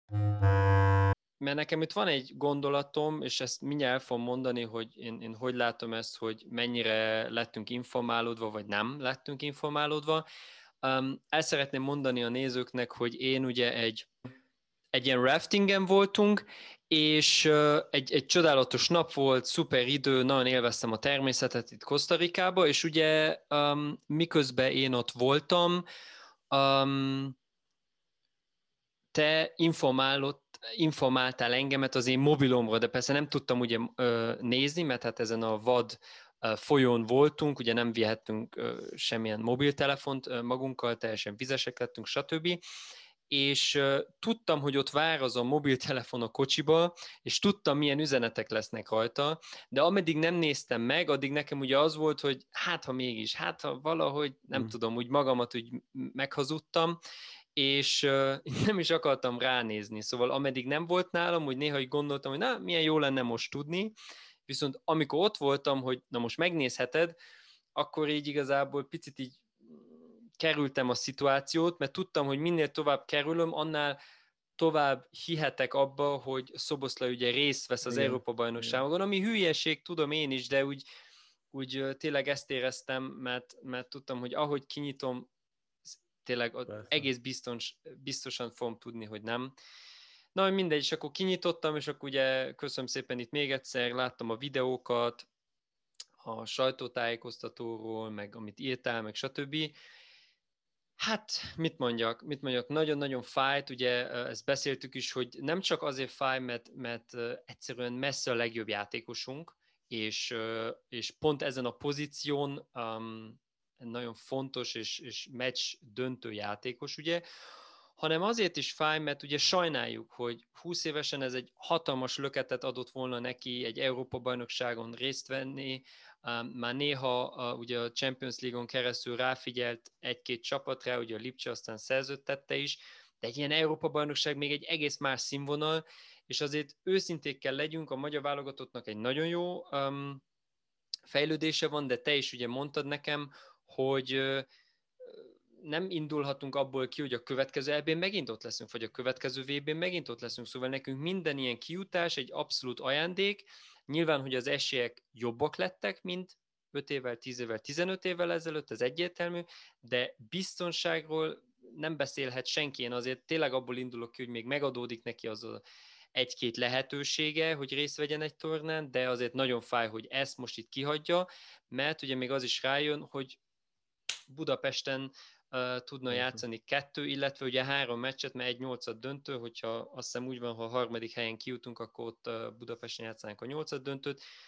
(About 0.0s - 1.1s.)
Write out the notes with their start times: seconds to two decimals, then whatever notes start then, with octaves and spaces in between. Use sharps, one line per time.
0.11 G#2
0.41 G2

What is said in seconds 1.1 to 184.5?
mert nekem itt van egy gondolatom, és ezt mindjárt el fogom mondani, hogy én, én hogy látom ezt, hogy mennyire lettünk informálódva, vagy nem lettünk informálódva. Um, el szeretném mondani a nézőknek, hogy én ugye egy, egy ilyen raftingen voltunk, és egy, egy csodálatos nap volt, szuper idő, nagyon élveztem a természetet itt Kosztarikába, és ugye um, miközben én ott voltam, um, te informálott, informáltál engemet az én mobilomra, de persze nem tudtam ugye nézni, mert hát ezen a vad folyón voltunk, ugye nem vihettünk semmilyen mobiltelefont magunkkal, teljesen vizesek lettünk, stb. És tudtam, hogy ott vár az a mobiltelefon a kocsiba, és tudtam, milyen üzenetek lesznek rajta, de ameddig nem néztem meg, addig nekem ugye az volt, hogy hát ha mégis, hát ha valahogy, nem mm. tudom, úgy magamat úgy meghazudtam, és nem is akartam ránézni, szóval ameddig nem volt nálam, hogy néha így gondoltam, hogy na, milyen jó lenne most tudni, viszont amikor ott voltam, hogy na most megnézheted, akkor így igazából picit így kerültem a szituációt, mert tudtam, hogy minél tovább kerülöm, annál tovább hihetek abba, hogy Szoboszla ugye részt vesz az Igen. Európa bajnokságon, ami hülyeség, tudom én is, de úgy, úgy tényleg ezt éreztem, mert, mert tudtam, hogy ahogy kinyitom tényleg Persze. egész biztos, biztosan fogom tudni, hogy nem. Na, mindegy, és akkor kinyitottam, és akkor ugye köszönöm szépen itt még egyszer, láttam a videókat, a sajtótájékoztatóról, meg amit írtál, meg stb. Hát, mit mondjak, mit mondjak, nagyon-nagyon fájt, ugye ezt beszéltük is, hogy nem csak azért fáj, mert, mert egyszerűen messze a legjobb játékosunk, és, és pont ezen a pozíción um, nagyon fontos és, és meccs döntő játékos, ugye, hanem azért is fáj, mert ugye sajnáljuk, hogy 20 évesen ez egy hatalmas löketet adott volna neki egy Európa-bajnokságon részt venni, már néha ugye a Champions League-on keresztül ráfigyelt egy-két csapatra, ugye a Lipcse aztán szerződtette is, de egy ilyen Európa-bajnokság még egy egész más színvonal, és azért őszinték kell legyünk, a magyar válogatottnak egy nagyon jó um, fejlődése van, de te is ugye mondtad nekem, hogy nem indulhatunk abból ki, hogy a következő eb megint ott leszünk, vagy a következő vb megint ott leszünk, szóval nekünk minden ilyen kiutás egy abszolút ajándék. Nyilván, hogy az esélyek jobbak lettek, mint 5 évvel, 10 évvel, 15 évvel ezelőtt, ez egyértelmű, de biztonságról nem beszélhet senki. Én azért tényleg abból indulok ki, hogy még megadódik neki az a egy-két lehetősége, hogy részt vegyen egy tornán, de azért nagyon fáj, hogy ezt most itt kihagyja, mert ugye még az is rájön, hogy Budapesten uh, tudna játszani kettő, illetve ugye három meccset, mert egy nyolcad döntő, hogyha azt hiszem úgy van, ha a harmadik helyen kijutunk, akkor ott uh, Budapesten játszánk a nyolcad döntőt,